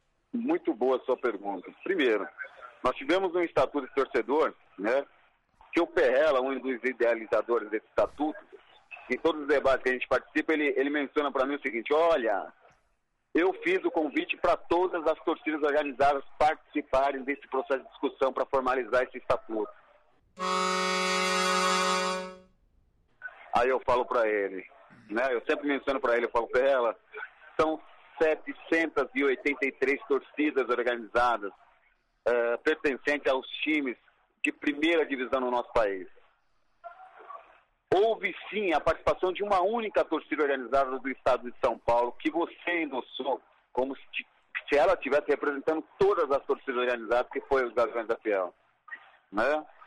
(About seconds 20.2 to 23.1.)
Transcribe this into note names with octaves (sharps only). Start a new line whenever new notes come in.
F#3 G#3 C#5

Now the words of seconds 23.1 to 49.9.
Aí eu falo para ele, né? Eu sempre menciono para ele, eu falo para ela, são 783 torcidas organizadas uh, pertencentes aos times de primeira divisão no nosso país. Houve sim a participação de uma única torcida organizada do estado de São Paulo, que você endossou como se, se ela estivesse representando todas as torcidas organizadas, que foi os Gaviões da Fiel. Né?